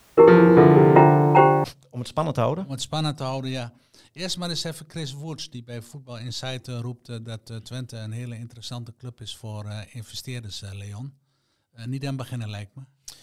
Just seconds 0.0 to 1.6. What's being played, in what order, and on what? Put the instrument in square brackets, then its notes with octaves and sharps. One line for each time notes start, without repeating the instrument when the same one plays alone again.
[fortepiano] E3 [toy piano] E4 G4 A#4
[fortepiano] F3
E3
E3
[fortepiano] D3 [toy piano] F4 A4 E5
[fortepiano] C3
[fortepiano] D3 [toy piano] F4 C5 E5 G5 A#5
[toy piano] G4 C5 G5 A#5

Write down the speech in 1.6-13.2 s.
Om het spannend te houden. om het spannend te houden, ja. Eerst maar eens even Chris Woods, die bij Voetbal Insight roept dat Twente een hele interessante club is voor eh, investeerders, Leon. Niet aan beginnen, lijkt me.